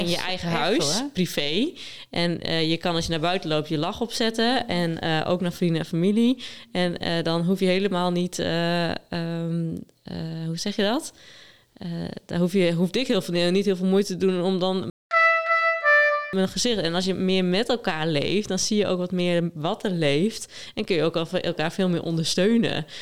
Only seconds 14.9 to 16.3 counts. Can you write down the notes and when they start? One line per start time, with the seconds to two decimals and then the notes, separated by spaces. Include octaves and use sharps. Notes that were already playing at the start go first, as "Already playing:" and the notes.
15.13 E5
15.48 E5
15.84 D5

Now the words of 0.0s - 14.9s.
in je eigen huis, privé. En je kan als je naar buiten loopt je lach opzetten en ook naar vrienden en familie. En dan hoef je helemaal niet, eh, ehm, eh, hoe zeg je dat? Eh, daar hoef je, hoeft ik heel veel, niet heel veel moeite te doen om dan